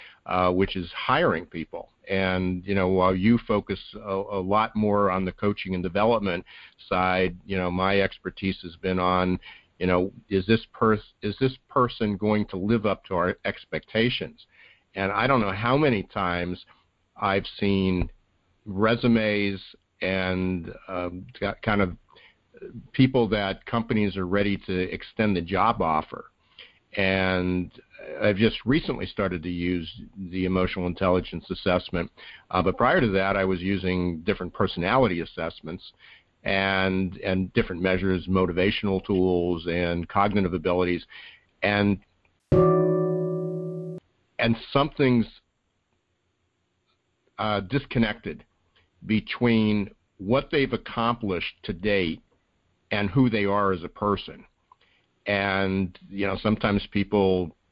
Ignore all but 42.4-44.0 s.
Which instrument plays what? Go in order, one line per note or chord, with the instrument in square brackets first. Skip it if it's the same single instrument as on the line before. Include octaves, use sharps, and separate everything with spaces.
[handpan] D#3 E3 E4 F#4 C#5 D5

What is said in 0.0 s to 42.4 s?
uh, which is hiring people. And you know while you focus a, a lot more on the coaching and development side, you know my expertise has been on you know is this person is this person going to live up to our expectations? And I don't know how many times I've seen resumes and um, kind of people that companies are ready to extend the job offer. And I've just recently started to use the emotional intelligence assessment. Uh, but prior to that, I was using different personality assessments and and different measures, motivational tools and cognitive abilities, and